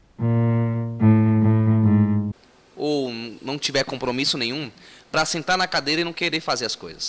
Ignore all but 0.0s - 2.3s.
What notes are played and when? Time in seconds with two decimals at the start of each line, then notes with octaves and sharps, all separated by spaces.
0.19 A#2
1.00 A2
1.41 A2
1.82 G#2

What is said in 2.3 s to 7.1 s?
ou não tiver compromisso nenhum, para sentar na cadeira e não querer fazer as coisas.